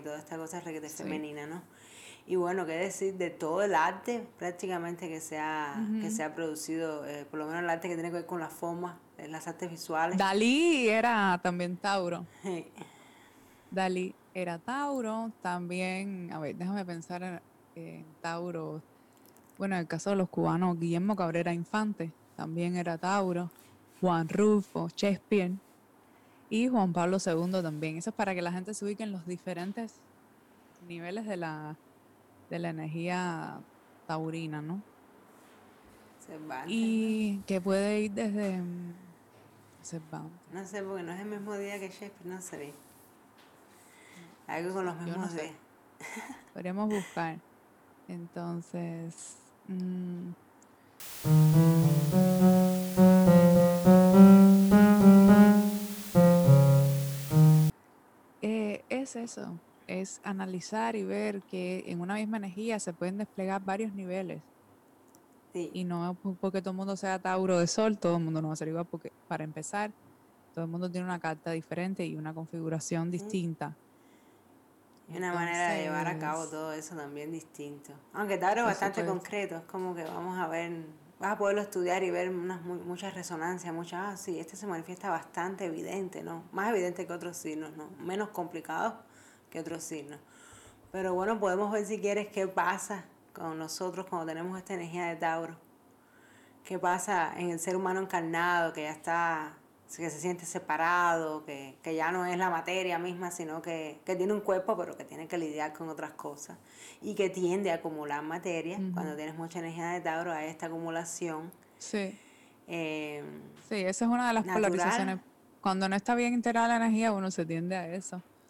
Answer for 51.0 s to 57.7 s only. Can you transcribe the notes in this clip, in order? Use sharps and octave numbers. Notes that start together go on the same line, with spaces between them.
D#3
E3
D3
F#3
F#3
F#3
F3
F3
F#3
G3
G#3
G3
G#3
F3
C#3
D#3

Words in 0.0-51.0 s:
y toda esta cosa requete femenina, ¿no? Y bueno, qué decir de todo el arte prácticamente que se ha, que se ha producido, eh, por lo menos el arte que tiene que ver con la forma, eh, las artes visuales. Dalí era también Tauro. Sí. Dalí era Tauro, también, a ver, déjame pensar en Tauro. Bueno, en el caso de los cubanos, Guillermo Cabrera Infante también era Tauro, Juan Rulfo, Shakespeare y Juan Pablo II también. Eso es para que la gente se ubique en los diferentes niveles de la, de la energía taurina, ¿no? Cervantes. Y que puede ir desde mm, Cervantes. No sé, porque no es el mismo día que Shakespeare, no sé. Algo con los Yo no mismos sé. días. Podríamos buscar. Entonces, mm,